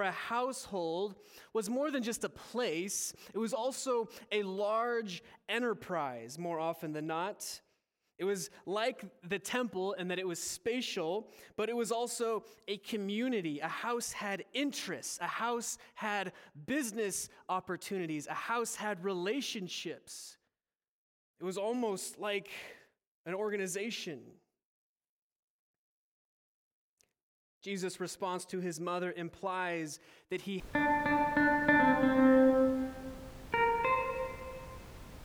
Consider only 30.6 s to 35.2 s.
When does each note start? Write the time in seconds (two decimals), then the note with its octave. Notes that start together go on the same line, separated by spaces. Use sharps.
30.75 D4
31.06 D4
31.37 D4
31.68 D4
31.80 C4
32.03 C4
33.54 A#4
33.85 C5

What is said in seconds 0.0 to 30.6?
a household was more than just a place, it was also a large enterprise, more often than not. It was like the temple in that it was spatial, but it was also a community. A house had interests, a house had business opportunities, a house had relationships. It was almost like an organization. Jesus' response to his mother implies that he